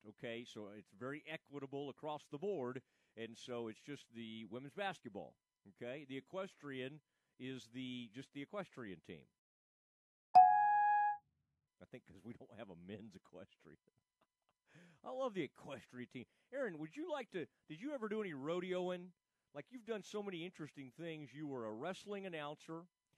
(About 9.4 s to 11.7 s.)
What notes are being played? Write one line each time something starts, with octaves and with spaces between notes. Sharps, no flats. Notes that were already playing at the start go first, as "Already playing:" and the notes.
F#5 G#5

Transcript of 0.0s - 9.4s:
Okay, so it's very equitable across the board, and so it's just the women's basketball. Okay, the equestrian is the just the equestrian team.